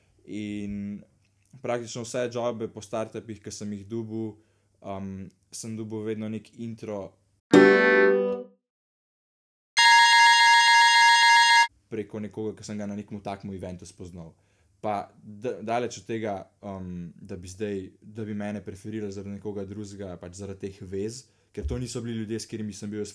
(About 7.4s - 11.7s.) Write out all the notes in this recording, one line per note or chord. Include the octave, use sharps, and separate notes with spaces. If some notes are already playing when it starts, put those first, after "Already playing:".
G3 A3 B3 D4 F#4 G4
A#5 G#6 C7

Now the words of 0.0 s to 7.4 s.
in praktično vse jobe po startupih, ki sem jih dubil, um, sem dubil vedno nek intro